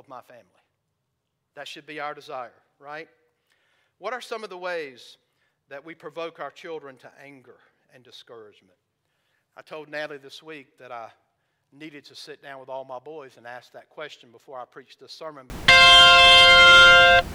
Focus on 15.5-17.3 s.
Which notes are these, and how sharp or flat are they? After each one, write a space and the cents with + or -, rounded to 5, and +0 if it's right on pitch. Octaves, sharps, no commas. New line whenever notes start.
C5 +10 F5 +0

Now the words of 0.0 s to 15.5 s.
of my family. That should be our desire, right? What are some of the ways that we provoke our children to anger and discouragement? I told Natalie this week that I needed to sit down with all my boys and ask that question before I preached this sermon,